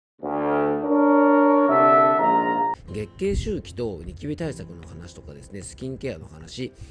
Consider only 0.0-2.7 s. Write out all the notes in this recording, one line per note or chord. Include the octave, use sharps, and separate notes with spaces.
D2
D4 A#4 C#5
C2 D3 D4 E5
A#1 G#2 F4 A#5